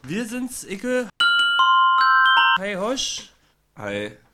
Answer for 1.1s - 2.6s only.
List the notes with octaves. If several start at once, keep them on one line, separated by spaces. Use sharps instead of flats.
F6 F#7
F#7
C6
E6 G6
G7
A#5 F#7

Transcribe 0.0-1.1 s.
Wir sind's, Icke.